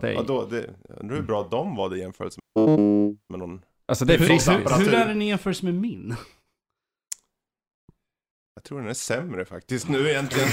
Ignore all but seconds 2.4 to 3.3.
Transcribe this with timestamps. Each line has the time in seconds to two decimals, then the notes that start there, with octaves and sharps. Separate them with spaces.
2.56 A2
2.66 D#3
2.77 G#2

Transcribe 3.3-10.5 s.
med någon, Alltså det är Hur, friskt. hur, apparatur. hur är den i jämförelse med min? Jag tror den är sämre faktiskt nu egentligen.